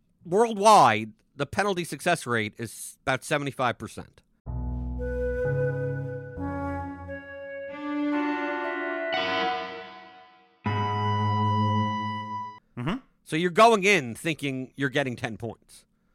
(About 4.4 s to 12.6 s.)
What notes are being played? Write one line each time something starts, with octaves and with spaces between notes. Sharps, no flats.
B1 E2 B2
B4
G#2 C#3
F2 C#4
C#5
D4
F4 F#4 A5
E5
E4 A#4 F#5
G#2 B5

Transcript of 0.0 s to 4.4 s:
worldwide the penalty success rate is about seventy five percent.